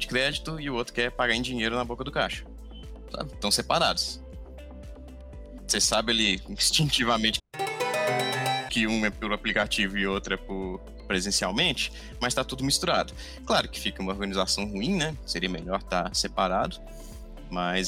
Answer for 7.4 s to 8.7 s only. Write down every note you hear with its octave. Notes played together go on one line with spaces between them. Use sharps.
D#3
G4
A4
A3 B4
D#5
C3 F#5
G5
C3 A5
G5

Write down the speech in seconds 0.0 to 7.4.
de crédito e o outro que é pagar em dinheiro na boca do caixa Estão separados. Você sabe ali instintivamente